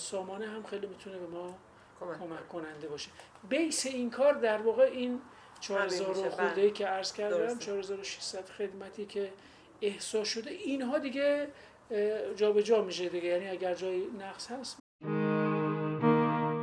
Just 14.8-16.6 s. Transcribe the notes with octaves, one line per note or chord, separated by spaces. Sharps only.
D#3 G#3
D#3 A#3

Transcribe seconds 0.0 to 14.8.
سامانه هم خیلی می‌تونه به ما کمک کننده باشه. بیس این کار در واقع این 4000 خورده ای که عرض کردم 4600 خدمتی که احساس شده. اینها دیگه جابجا جا میشه دیگه. یعنی اگر جای نقص هست